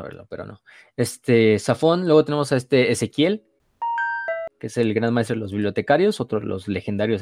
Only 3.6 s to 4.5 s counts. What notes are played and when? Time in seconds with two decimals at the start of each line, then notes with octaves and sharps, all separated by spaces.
3.82 A#5
3.98 G6
4.28 E5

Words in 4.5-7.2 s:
que es el gran maestro de los bibliotecarios, otros los legendarios